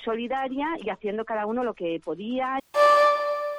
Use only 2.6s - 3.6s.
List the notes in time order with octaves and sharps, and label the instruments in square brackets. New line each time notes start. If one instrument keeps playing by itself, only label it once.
[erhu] D5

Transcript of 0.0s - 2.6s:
solidaria y haciendo cada uno lo que podía,